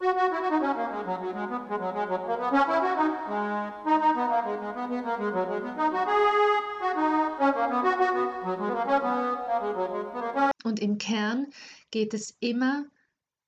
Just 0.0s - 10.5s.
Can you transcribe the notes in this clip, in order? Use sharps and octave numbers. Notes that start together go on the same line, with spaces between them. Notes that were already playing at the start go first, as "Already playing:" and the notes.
F#4
F#4
E4
F#4
D#4
C#4
A#3
G#3
F#3
F#3
G#3
B3
G#3
F#3
G#3
F#3
A#3
B3
C#4
E4
F#4
D#4
G#3
D#4
D#4
B3
A#3
G#3
G#3
B3
B3
A#3
G#3
F#3
G#3
B3
D#4
F#4
G#4
F#4
D#4
C#4
A#3
B3
F#4
F#4
B3
F#3
G#3
B3
A#3
C#4
B3
A#3
G#3
F#3
G#3
B3
A#3
C#4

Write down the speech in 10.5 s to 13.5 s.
Und im Kern geht es immer